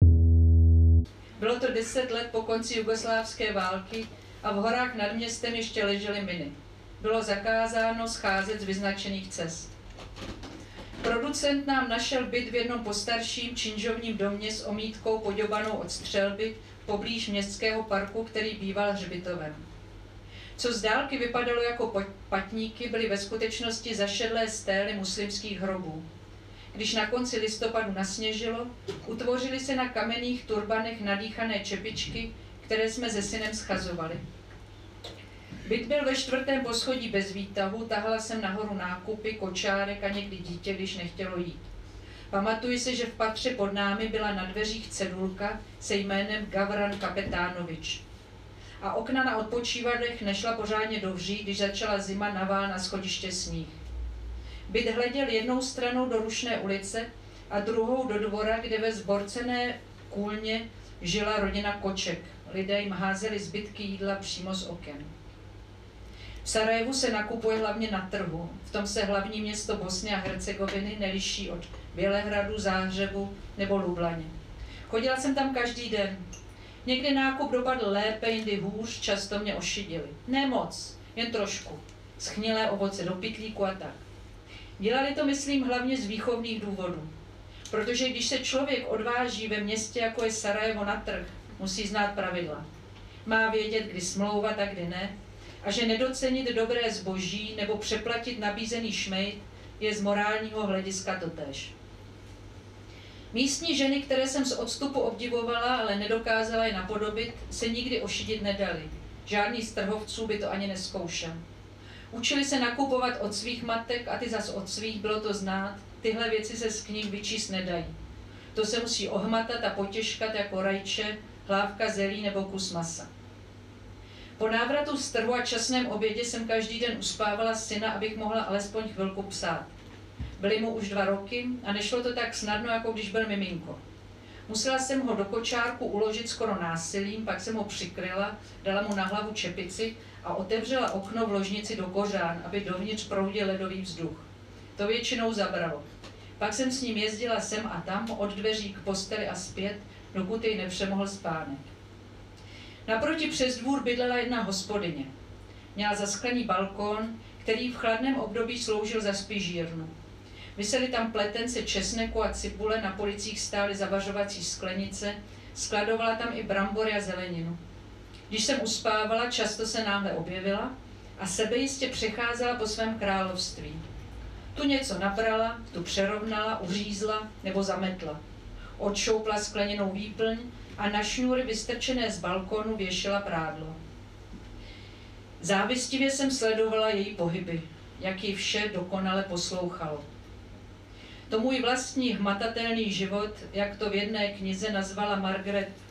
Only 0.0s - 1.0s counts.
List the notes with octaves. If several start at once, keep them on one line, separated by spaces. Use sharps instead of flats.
E2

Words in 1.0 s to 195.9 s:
Bylo to deset let po konci jugoslávské války a v horách nad městem ještě ležely miny. Bylo zakázáno scházet z vyznačených cest. Producent nám našel byt v jednom postarším činžovním domě s omítkou poděbanou od střelby poblíž městského parku, který býval hřbitovem. Co z dálky vypadalo jako patníky, byly ve skutečnosti zašedlé stély muslimských hrobů. Když na konci listopadu nasněžilo, utvořily se na kamenných turbanech nadýchané čepičky, které jsme se synem schazovali. Byt byl ve čtvrtém poschodí bez výtahu, tahala jsem nahoru nákupy, kočárek a někdy dítě, když nechtělo jít. Pamatuji se, že v patře pod námi byla na dveřích cedulka se jménem Gavran Kapetánovič. A okna na odpočívadlech nešla pořádně dovří, když začala zima navál na schodiště sníh. Byt hleděl jednou stranou do Rušné ulice a druhou do dvora, kde ve zborcené kůlně žila rodina Koček. Lidé jim házeli zbytky jídla přímo z oken. V Sarajevu se nakupuje hlavně na trhu. V tom se hlavní město Bosny a Hercegoviny neliší od Bělehradu, Záhřebu nebo Lublaně. Chodila jsem tam každý den. Někdy nákup dopadl lépe, jindy hůř, často mě ošidili. Ne moc, jen trošku. Schnilé ovoce do pitlíku a tak. Dělali to, myslím, hlavně z výchovných důvodů. Protože když se člověk odváží ve městě, jako je Sarajevo, na trh, musí znát pravidla. Má vědět, kdy smlouvat a kdy ne, a že nedocenit dobré zboží nebo přeplatit nabízený šmejt je z morálního hlediska totéž. Místní ženy, které jsem z odstupu obdivovala, ale nedokázala je napodobit, se nikdy ošidit nedali. Žádný z trhovců by to ani neskoušel. Učili se nakupovat od svých matek a ty zas od svých, bylo to znát. Tyhle věci se z knih vyčíst nedají. To se musí ohmatat a potěžkat jako rajče, hlávka zelí nebo kus masa. Po návratu z trhu a časném obědě jsem každý den uspávala syna, abych mohla alespoň chvilku psát. Byly mu už dva roky a nešlo to tak snadno, jako když byl miminko. Musela jsem ho do kočárku uložit skoro násilím, pak jsem ho přikryla, dala mu na hlavu čepici a otevřela okno v ložnici do kořán, aby dovnitř proudil ledový vzduch. To většinou zabralo. Pak jsem s ním jezdila sem a tam, od dveří k posteli a zpět, dokud jej nepřemohl spánek. Naproti přes dvůr bydlela jedna hospodyně. Měla zasklený balkón, který v chladném období sloužil za spižírnu. Vysely tam pletence česneku a cibule, na policích stály zavařovací sklenice, skladovala tam i brambory a zeleninu. Když jsem uspávala, často se náhle objevila a sebejistě přecházela po svém království. Tu něco nabrala, tu přerovnala, uřízla nebo zametla. Odšoupla skleněnou výplň a na šňůry vystrčené z balkonu věšila prádlo. Závistivě jsem sledovala její pohyby, jak ji vše dokonale poslouchalo. To můj vlastní hmatatelný život, jak to v jedné knize nazvala Margaret